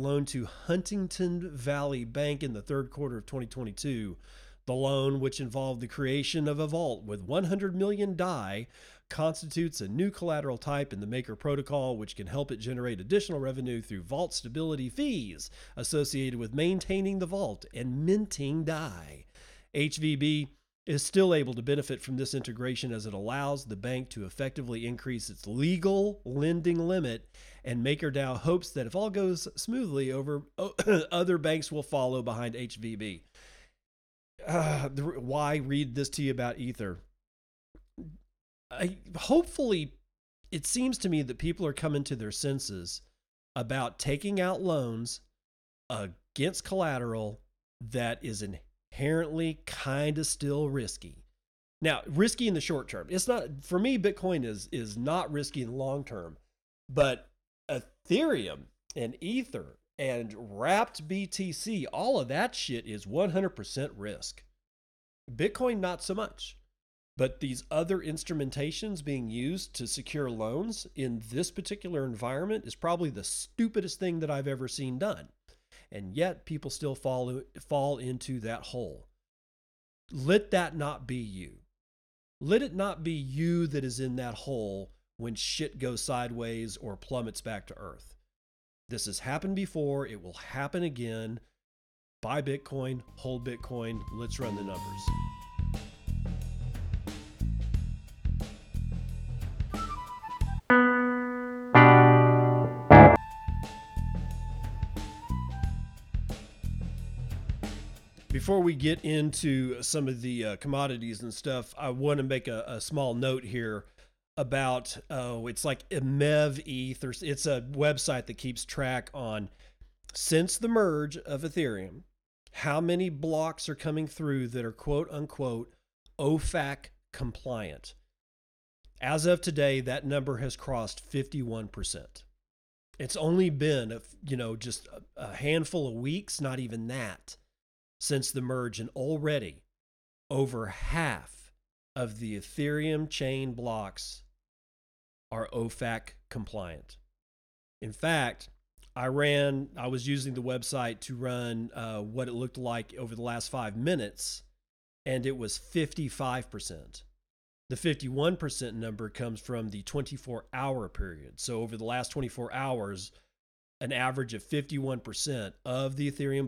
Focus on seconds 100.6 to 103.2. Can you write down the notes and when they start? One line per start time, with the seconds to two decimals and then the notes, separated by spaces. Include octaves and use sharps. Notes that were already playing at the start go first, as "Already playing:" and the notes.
100.70 B3
101.75 B2 D4 G4 F#5
102.91 D2 G#2 D4 E4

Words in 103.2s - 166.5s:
Before we get into some of the uh, commodities and stuff, I want to make a, a small note here about oh, it's like Mev ETH, or it's a website that keeps track on since the merge of Ethereum, how many blocks are coming through that are quote unquote OFAC compliant. As of today, that number has crossed 51%. It's only been, a, you know, just a handful of weeks, not even that, since the merge, and already over half of the Ethereum chain blocks are OFAC compliant. In fact, I ran, I was using the website to run uh, what it looked like over the last five minutes, and it was 55%. The 51% number comes from the 24 hour period. So over the last 24 hours, an average of 51% of the Ethereum